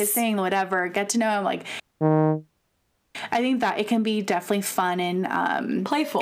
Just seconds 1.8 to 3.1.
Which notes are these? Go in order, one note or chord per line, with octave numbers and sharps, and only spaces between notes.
D#3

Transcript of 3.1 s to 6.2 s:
I think that it can be definitely fun and um, Playful.